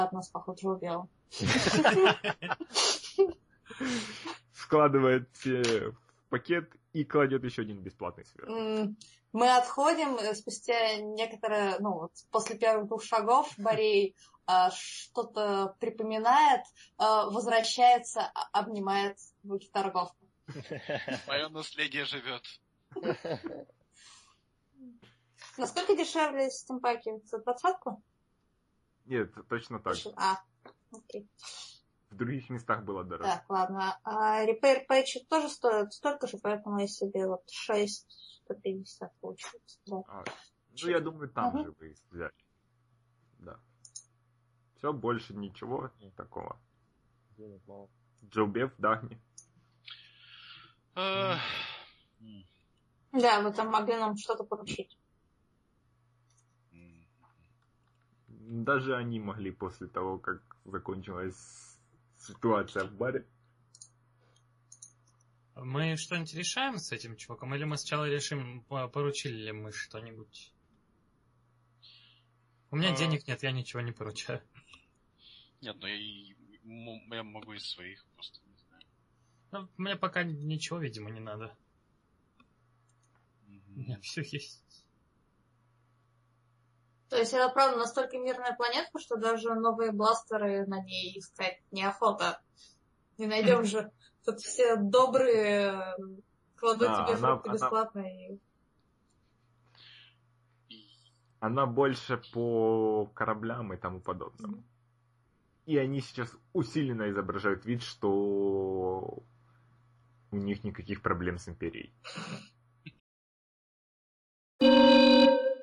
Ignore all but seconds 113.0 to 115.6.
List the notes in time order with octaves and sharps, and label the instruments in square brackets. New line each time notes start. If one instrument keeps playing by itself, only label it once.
[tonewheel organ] B3 D4 [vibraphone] C#4 C#5 A#5 [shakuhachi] C5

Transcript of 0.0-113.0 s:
от нас похоже убил. складывает все в пакет и кладет еще один бесплатный сверх. Мы отходим, э, спустя некоторое, ну, вот после первых двух шагов Борей а, что-то припоминает, а, возвращается, а- обнимает руки торговку. Мое наследие живет. Насколько дешевле стимпаки? За двадцатку? Нет, точно так. А, окей. В других местах было дороже. Так, ладно. А repair page тоже стоит столько же, поэтому я себе вот 6 150 получается. Да. А, ну, я думаю, там Мгм. же вы их взяли. Да. Все, больше ничего такого. Денег мало. Джоубев, Дагни. Да, вы там могли нам что-то поручить. Даже они могли после того, как закончилась ситуация в баре. Мы что-нибудь решаем с этим чуваком? Или мы сначала решим, по- поручили ли мы что-нибудь? У меня А. денег нет, я ничего не поручаю. Нет, ну я, я могу из своих просто, не знаю. Ну, мне пока ничего, видимо, не надо. У Мгм. меня все есть. То есть это, правда, настолько мирная планетка, что даже новые бластеры на ней искать неохота. Не найдем же. Тут все добрые э, кладут Да, тебе фрукты она- бесплатно. И- Она больше по кораблям и тому подобному. И они сейчас усиленно изображают вид, что у них никаких проблем с империей.